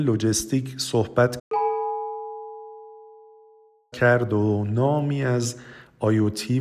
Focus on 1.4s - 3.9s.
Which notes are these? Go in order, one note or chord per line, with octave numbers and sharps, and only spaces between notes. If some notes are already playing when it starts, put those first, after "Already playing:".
A4 G#5 B5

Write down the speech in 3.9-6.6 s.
کرد و نامی از آیوتی